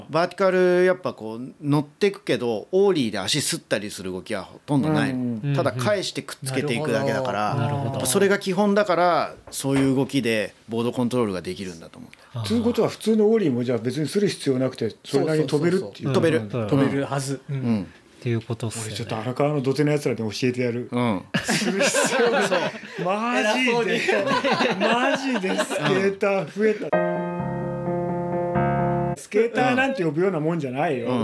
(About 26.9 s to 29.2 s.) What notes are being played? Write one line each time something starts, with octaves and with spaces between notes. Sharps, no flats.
F3 C5 D#5
F3
C#2
F3
F3
F3
F3
C#2
F3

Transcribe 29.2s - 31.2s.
スケーターなんて呼ぶようなもんじゃないよ、うん。